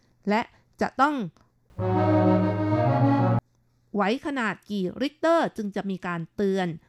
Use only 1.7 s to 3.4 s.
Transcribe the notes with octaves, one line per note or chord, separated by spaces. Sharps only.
G#2 F#3
D#4
F#3
D#4
D#4
D#4
A#2 A#3
C3 C#4
A#2 C#4
F#3